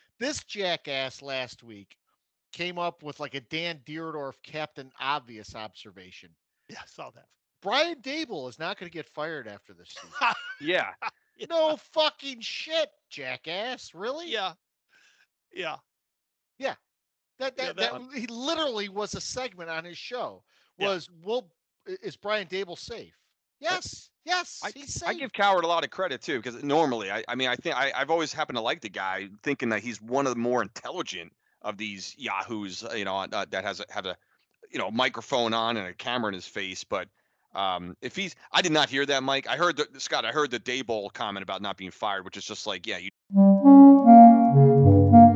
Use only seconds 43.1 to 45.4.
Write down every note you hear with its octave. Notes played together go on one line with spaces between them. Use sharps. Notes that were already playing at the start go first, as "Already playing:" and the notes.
G3
C#4
A#3
C#3
G2
A#3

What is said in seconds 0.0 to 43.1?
This jackass last week came up with like a Dan Dierdorf Captain Obvious observation. Yeah, I saw that. Brian Daboll is not going to get fired after this season. Yeah. no fucking shit, jackass. Really? Yeah. Yeah. That Yeah, that, that that he literally was a segment on his show. Yeah. Was will is Brian Daboll safe? Yes. Yes. I- he's safe. I give Cowherd a lot of credit too, because normally, I, I mean, I think I, I've always happened to like the guy, thinking that he's one of the more intelligent of these yahoos, uh, you know, uh, that has a have a, you know, microphone on and a camera in his face. But um, if he's, I did not hear that, Mike. I heard the Scott. I heard the Daboll comment about not being fired, which is just like, yeah, you